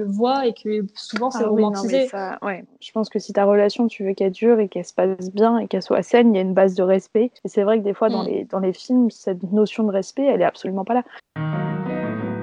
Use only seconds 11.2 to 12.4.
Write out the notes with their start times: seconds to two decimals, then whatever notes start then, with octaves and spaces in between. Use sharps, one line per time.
11.36 D#3
11.52 F#3 A#3 D#4
11.69 F#3
11.86 B3 D#4
12.03 A2
12.19 F#3 B3